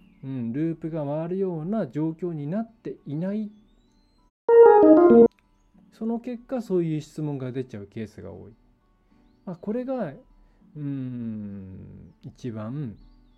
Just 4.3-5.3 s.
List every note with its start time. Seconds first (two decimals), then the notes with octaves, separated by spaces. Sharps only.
4.49 A#4
4.66 G#4
4.83 D#4
4.97 F4
5.10 A#3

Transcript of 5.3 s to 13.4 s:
その結果そういう質問が出ちゃうケースが多い、まあ、これがうん一番